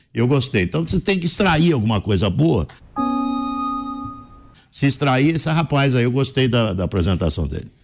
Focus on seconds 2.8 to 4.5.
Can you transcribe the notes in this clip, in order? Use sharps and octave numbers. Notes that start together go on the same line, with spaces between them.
B3 C#4 G#5 D#6